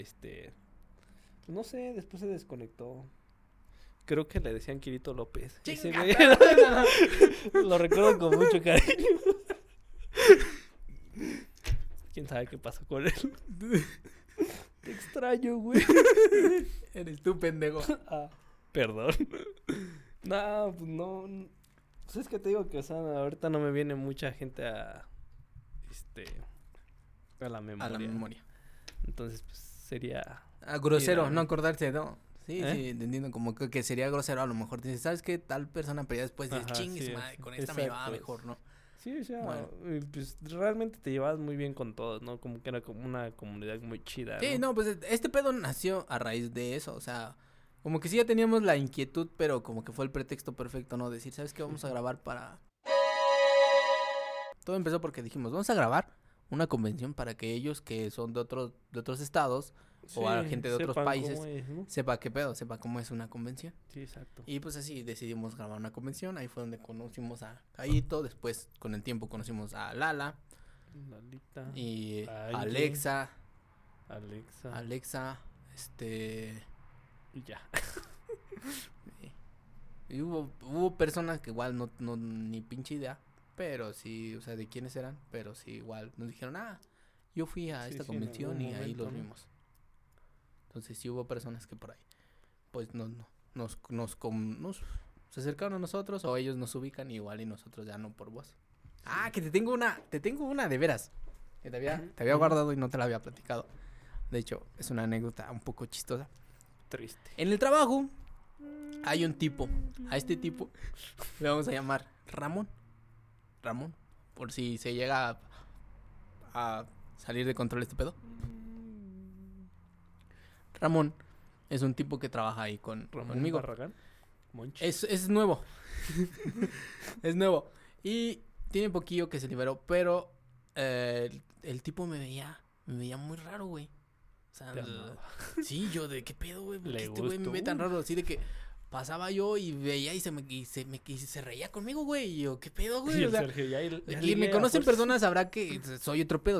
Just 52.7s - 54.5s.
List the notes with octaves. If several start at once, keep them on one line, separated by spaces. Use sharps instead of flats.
C#5 D#5 G#5 B5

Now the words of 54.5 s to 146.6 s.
Todo empezó porque dijimos, vamos a grabar una convención para que ellos que son de otros, de otros estados o a gente de otros países es, ¿no? sepa qué pedo, sepa cómo es una convención. Sí, exacto. Y pues así decidimos grabar una convención, ahí fue donde conocimos a Caito, después con el tiempo conocimos a Lala Lalita, y A a Angie. Alexa, Alexa. Alexa, este... y ya. Y hubo, hubo personas que igual no, no, ni pinche idea, pero sí, o sea, de quiénes eran, pero sí, igual nos dijeron, ah, yo fui a Sí, esta sí, en convención y ahí los vimos. Entonces sí hubo personas que por ahí, pues no, no, nos, nos, com- nos- se acercaron a nosotros o ellos nos ubican igual y nosotros ya no por voz. Ah, que te tengo una, te tengo una de veras, que te había, te había guardado y no te la había platicado. De hecho, es una anécdota un poco chistosa. Triste. En el trabajo hay un tipo. A este tipo le vamos a llamar Ramón. Ramón. Por si se llega a, a salir de control este pedo. Ramón es un tipo que trabaja ahí con, Ramón conmigo. Barragán. Es, es nuevo. es nuevo. Y tiene poquillo que se liberó, pero eh, el, el tipo me veía, me veía muy raro, güey. O sea, el-. Sí, yo de qué pedo, güey. ¿Por Le qué este güey me ve tan raro? Así de que pasaba yo y veía y se me, y se, me y se reía conmigo, güey. Y yo, ¿qué pedo, güey? Y O el sea, Sergio, ya, el- ya quien me ligue a conoce en fuerzas. persona sabrá que soy otro pedo.